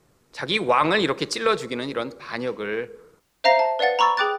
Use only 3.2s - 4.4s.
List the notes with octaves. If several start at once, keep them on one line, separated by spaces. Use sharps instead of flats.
C5 E5 F5 A#5 A#6 C7
A5
B4 D5 F5 F#5 A6
A#5 B5 C#6 E6 A6
G#4 G5 D6 F#6 A6